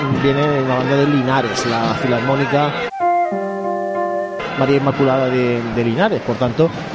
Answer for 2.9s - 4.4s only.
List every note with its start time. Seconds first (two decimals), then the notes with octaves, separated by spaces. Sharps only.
2.91 G5
3.00 F4 F5
3.25 D#5
3.31 G3 D5
3.63 F4 D5
3.95 F4